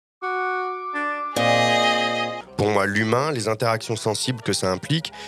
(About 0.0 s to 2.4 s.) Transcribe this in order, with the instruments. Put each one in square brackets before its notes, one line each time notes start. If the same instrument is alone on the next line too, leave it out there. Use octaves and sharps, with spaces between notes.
[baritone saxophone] F#4 [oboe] D6
[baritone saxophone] D4
[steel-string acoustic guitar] A#2 [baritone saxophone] C4 [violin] G#4 D#5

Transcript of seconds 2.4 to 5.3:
Pour moi, l'humain, les interactions sensibles que ça implique,